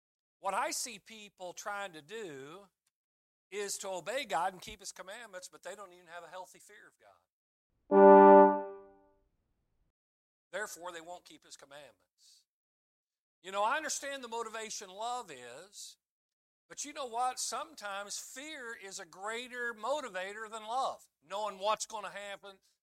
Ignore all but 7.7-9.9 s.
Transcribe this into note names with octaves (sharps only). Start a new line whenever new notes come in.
G3 D4